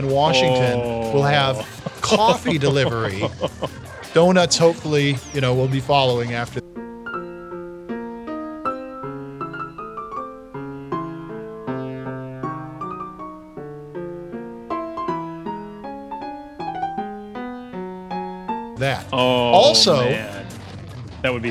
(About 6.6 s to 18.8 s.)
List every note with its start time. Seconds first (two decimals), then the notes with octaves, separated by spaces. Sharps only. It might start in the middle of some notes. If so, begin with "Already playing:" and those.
Already playing: F3
6.76 A#3
7.06 F6
7.14 F3 E6
7.51 F3
7.89 A#3
8.27 D#4
8.65 C4 E6
9.03 C#3
9.41 E3 E6
9.53 F6
9.59 E6
9.78 A3 D#6
9.97 D6
10.12 C#6
10.16 C4 D6
10.54 C#3
10.92 E3 C6
11.29 A3
11.67 C3
12.06 C3
12.43 D#3 C#6
12.81 F#3 D6
12.91 D#6
13.00 D6
13.19 D#4 C#6
13.57 D3
13.95 F3
14.32 A#3
14.70 E4 C6
14.97 C6
15.08 E3 B5
15.46 G#3 A#5
15.84 C#4 G#5
16.11 A5
16.21 D4 G#5
16.59 E3 G#5
16.67 G5
16.75 F#5
16.82 G5
16.97 G#3 G5
17.35 B3
17.73 F#3
18.11 F#3 G#5
18.48 A#3 A5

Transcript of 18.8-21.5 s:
that. Oh, Also- man. That would be